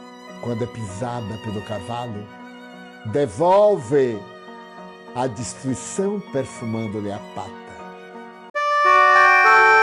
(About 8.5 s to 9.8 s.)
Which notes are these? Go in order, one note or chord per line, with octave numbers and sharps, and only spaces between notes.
D5
F#4
G5
A4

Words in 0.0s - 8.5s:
quando é pisada pelo cavalo, devolve a destruição perfumando-lhe a pata.